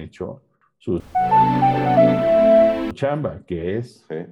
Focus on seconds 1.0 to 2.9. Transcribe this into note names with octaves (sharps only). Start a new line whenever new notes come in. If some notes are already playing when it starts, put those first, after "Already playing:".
C3 F#3 B3 D4 A4 F#5
A5
A5
G5
G5
F#5
E5
A3 C4 E4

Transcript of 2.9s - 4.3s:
chamba, que es